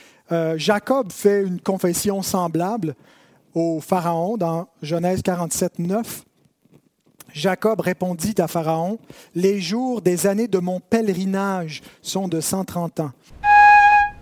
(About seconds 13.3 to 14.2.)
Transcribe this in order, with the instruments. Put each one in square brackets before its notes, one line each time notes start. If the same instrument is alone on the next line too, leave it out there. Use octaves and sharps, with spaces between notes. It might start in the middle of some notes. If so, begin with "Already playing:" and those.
[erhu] G#5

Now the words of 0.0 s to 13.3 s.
Euh, Jacob fait une confession semblable au Pharaon dans Genèse 47, 9. Jacob répondit à Pharaon, Les jours des années de mon pèlerinage sont de 130 ans.